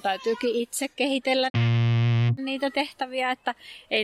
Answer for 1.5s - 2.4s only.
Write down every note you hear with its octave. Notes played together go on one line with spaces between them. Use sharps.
A#2